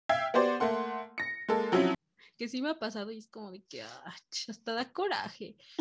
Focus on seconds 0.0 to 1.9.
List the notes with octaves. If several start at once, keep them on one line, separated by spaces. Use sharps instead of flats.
E5 F5 G5 G#6
B3 F#4 G4 C5 D5
A3 A#3 F#5 C6
A#6 C#7
G#3 A#3 A4
F3 F#3 C4 C#4 E4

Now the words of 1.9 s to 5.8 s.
Que sí me ha pasado y es como de que hasta da coraje.